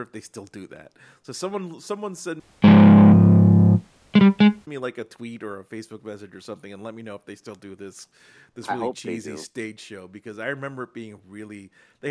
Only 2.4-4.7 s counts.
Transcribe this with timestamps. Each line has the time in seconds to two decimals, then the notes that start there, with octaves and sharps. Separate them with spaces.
2.64 G#2 F3 G#3
4.15 G#3
4.21 G3
4.40 G#3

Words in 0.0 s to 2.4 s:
if they still do that. So someone someone send